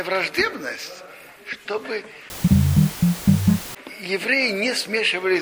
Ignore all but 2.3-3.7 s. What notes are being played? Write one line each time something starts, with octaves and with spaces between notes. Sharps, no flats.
F3
F2 C#3 D#3 G3
D#3 G3
F3
G2 D#3 G3
F3 G#3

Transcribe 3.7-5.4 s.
евреи не смешивались